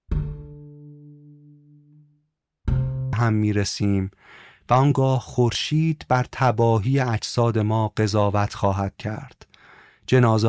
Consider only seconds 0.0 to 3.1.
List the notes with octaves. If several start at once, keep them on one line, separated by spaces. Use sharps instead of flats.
D3
C3